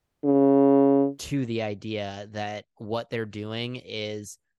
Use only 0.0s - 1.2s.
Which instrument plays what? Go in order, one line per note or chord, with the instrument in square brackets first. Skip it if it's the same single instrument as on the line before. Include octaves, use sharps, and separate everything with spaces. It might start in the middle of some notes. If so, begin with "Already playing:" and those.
[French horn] C#3